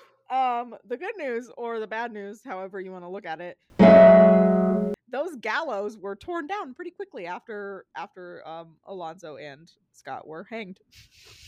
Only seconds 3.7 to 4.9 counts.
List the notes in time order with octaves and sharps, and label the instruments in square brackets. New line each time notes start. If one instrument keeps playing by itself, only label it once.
[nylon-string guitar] F#3 G#3 G#4 E5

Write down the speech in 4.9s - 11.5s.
those gallows were torn down pretty quickly after after um Alonzo and Scott were hanged.